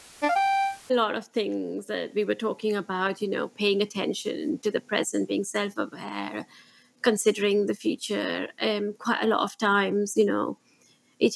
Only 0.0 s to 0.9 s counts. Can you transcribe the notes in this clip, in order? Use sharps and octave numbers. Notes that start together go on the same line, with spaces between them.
D4
F5
G5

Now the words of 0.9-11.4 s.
lot of things that we were talking about, you know, paying attention to the present, being self aware, considering the future, um, quite a lot of times, you know, it